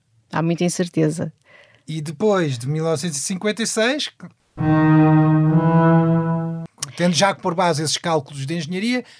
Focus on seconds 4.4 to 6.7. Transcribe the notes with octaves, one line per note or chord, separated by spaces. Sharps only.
D#3
E3